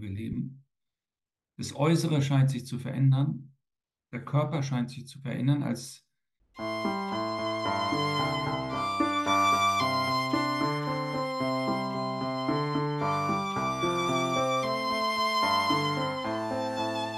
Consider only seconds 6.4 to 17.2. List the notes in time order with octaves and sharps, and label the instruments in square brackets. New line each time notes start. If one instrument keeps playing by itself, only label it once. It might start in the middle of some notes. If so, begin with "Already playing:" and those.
[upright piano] A2 [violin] C6
[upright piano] G3
[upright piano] A2 [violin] C6
[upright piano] A2
G2
D3
C2
C2
[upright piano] G2 [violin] D6
[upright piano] D4
[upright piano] G2 [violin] D6
[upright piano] G2
[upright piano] C3 [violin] C6
[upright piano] C3
[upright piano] D4 [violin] C6
[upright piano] D3
[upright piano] C4 [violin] C6
[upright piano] C4
C3
G3
[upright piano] C3 [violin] C6
[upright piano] C3
D3
D3
[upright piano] G2 [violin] D6
[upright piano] G3
[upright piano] C2 [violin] D6
[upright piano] F3
C3
C4
[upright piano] A3 [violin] C6
[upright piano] A3
A3
G2
D3
C4
[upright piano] A2 [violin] A5
[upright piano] C4
A2